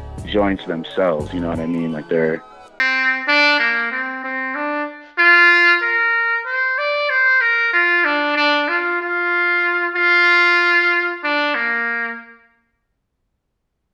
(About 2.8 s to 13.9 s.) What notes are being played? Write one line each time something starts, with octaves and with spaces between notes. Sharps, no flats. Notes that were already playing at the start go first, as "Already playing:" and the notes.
Already playing: C4
D4
A#3
C4
C4
D4
F4
A#4
C5
D5
C5
A#4
F4
D4
D4
F4
F4
F4
D4
A#3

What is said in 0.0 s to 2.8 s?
joints themselves, you know what I mean? Like they're